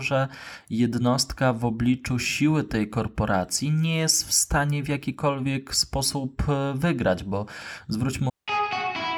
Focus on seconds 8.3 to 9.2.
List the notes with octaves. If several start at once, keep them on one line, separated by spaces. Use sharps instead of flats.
G#4
F#4
E4